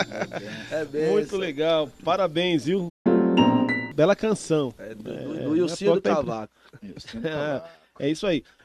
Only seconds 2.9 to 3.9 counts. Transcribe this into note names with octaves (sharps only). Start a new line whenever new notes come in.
F#3 G3 A3 C4 F4
A#1 B2 C4 A#5 F7
B6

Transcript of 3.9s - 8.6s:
Bela canção. É do, do, do Ilcinho do Cavaco. É, é isso aí.